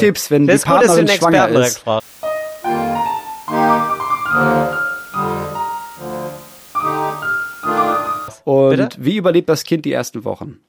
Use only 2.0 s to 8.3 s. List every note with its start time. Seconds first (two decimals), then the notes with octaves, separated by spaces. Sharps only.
2.23 D#5
2.64 F2 D#3 G3 A#3 F4 G5
2.95 A#5
3.06 A5
3.48 D#3 A#3 D#4 G4 C6
3.69 D6
3.89 D6
4.00 C6
4.10 D6
4.25 F6
4.31 D#2 D3 F3 A#3 D#6
4.72 F6
5.14 F2 D3 G3 D#6
5.55 A#5
5.97 D2 D3 F3
6.75 D6
6.80 D3 A3 D#4 G4 D#6
7.22 F6
7.63 D#3 A3 D4 F4 D#6
7.77 D6
7.91 D#6
8.05 D#6